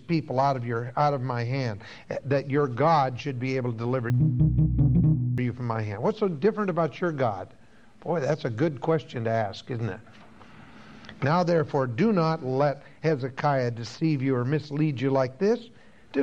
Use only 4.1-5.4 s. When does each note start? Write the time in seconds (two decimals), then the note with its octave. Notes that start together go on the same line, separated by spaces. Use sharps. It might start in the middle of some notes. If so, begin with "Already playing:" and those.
Already playing: B2
4.20 D#3
4.39 B1 D#3
4.58 D#3
4.78 B2 D3
4.95 F3
5.04 D#3